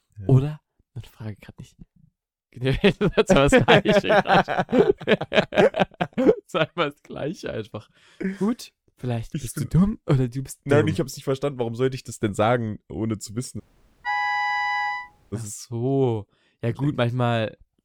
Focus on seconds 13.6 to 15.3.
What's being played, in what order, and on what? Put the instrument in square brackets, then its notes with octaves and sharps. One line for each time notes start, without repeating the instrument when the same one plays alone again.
[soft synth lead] G#5 [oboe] B5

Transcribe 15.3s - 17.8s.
Ach Das ist, so. Ja gut, manchmal,